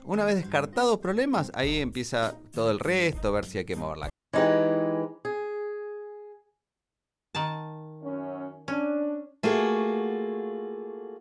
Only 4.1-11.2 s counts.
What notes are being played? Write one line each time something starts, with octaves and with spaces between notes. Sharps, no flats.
E3 G#3 D#4 G4 B4
G#4
D#3 A5
F#2 C#4
C#4 D4
A3 A#3 F4 F#4 G#4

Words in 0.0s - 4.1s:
Una vez descartados problemas, ahí empieza todo el resto, ver si hay que mover la